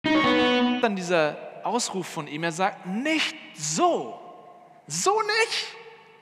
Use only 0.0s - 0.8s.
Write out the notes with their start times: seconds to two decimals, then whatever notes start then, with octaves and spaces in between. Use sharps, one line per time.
0.06 D#4
0.15 C#5
0.24 B3